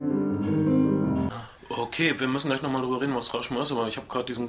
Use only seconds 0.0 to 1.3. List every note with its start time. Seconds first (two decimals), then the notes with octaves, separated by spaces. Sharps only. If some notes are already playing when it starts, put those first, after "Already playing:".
Already playing: F#2 D3 C4
0.10 G3
0.29 G#2
0.47 D#3
0.66 C4
0.85 G3
1.04 F1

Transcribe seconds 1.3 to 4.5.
Ja. Okay, wir müssen gleich nochmal drüber reden, was Rauschmer ist, aber ich habe gerade diesen